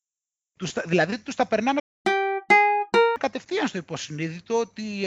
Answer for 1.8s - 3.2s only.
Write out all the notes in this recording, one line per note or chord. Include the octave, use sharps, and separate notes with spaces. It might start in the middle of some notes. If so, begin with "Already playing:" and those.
G4
G#4
A#4